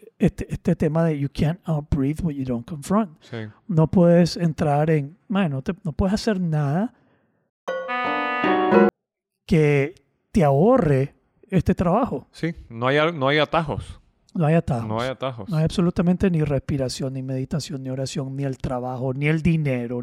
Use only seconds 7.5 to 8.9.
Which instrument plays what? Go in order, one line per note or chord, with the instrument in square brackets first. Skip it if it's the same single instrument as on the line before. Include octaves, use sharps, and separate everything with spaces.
[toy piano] C5 F5 C#6
[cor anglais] B3
[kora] A#3 D4
[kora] G3 [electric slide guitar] D#4 F#4 C#5
[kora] F#3 C#4 F#4 [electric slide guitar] G#3 [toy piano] F4 A#4 [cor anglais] B4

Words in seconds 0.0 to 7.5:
este, este tema de you can't outbreathe what you don't confront. Sí. No puedes entrar en, man, no, te- no puedes hacer nada